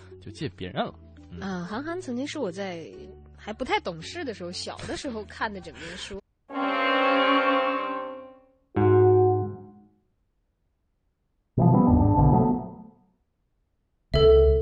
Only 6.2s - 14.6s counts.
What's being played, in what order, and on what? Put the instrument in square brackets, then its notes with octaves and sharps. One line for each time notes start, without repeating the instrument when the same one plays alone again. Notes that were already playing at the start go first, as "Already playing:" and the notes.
[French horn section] G2 C4 [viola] C#4 C#6
[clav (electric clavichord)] G#2 [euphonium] F#4
[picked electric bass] B2 E3 F3
C#3 G3 B3 C4
F#1 D#2 G#2 D4
G#2 D4
F1 A#1 B2 D3
F3 F#3 A3 B3
[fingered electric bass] C#2 [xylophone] A4 E5